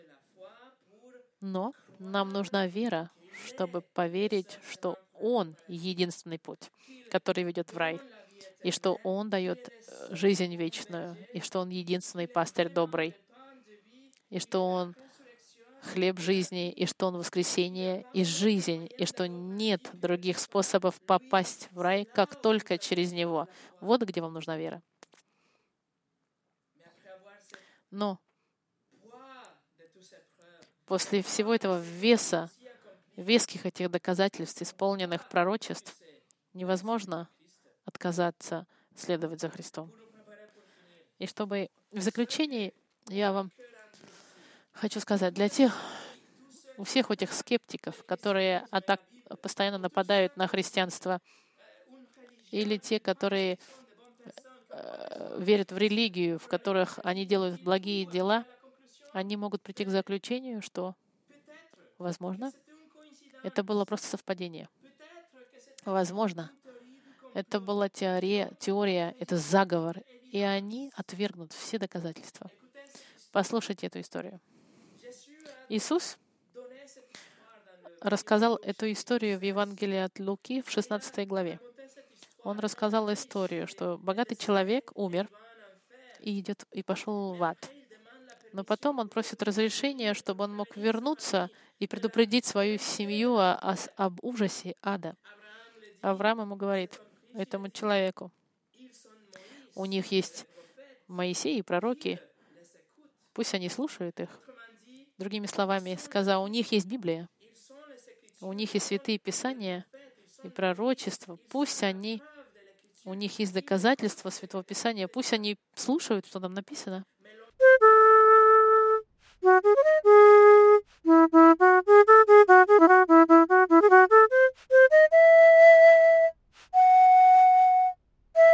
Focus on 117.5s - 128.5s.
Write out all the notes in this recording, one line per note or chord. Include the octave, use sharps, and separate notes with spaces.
C5
A4
F#4
G#4
C#5
D#5
G#4
E4
E4
F#4
G#4
A4
G#4
F#4
G#4
E4
F#4
E4
E4
F#4
E4
G#4
F#4
A4
C5
C5
D#5
E5
F#5
E5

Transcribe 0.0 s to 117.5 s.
Но нам нужна вера, чтобы поверить, что Он— единственный путь, который ведет в рай, и что Он дает э, жизнь вечную, и что Он единственный пастырь добрый, и что Он хлеб жизни, и что Он воскресение и жизнь, и что нет других способов попасть в рай, как только через Него. Вот где вам нужна вера. Но после всего этого веса, веских этих доказательств, исполненных пророчеств, невозможно отказаться следовать за Христом. И чтобы в заключении я вам хочу сказать, для тех, у всех этих скептиков, которые атак, постоянно нападают на христианство, или те, которые э, верят в религию, в которых они делают благие дела, они могут прийти к заключению, что, возможно, это было просто совпадение. Возможно, это была теория, теория, это заговор, и они отвергнут все доказательства. Послушайте эту историю. Иисус рассказал эту историю в Евангелии от Луки в 16 главе. Он рассказал историю, что богатый человек умер и идет и пошел в ад. Но потом он просит разрешения, чтобы он мог вернуться и предупредить свою семью о, о, об ужасе ада. Авраам ему говорит, этому человеку, у них есть Моисей и пророки, пусть они слушают их. Другими словами, сказал, у них есть Библия, у них есть святые писания и пророчества, пусть они, у них есть доказательства Святого Писания, пусть они слушают, что там написано.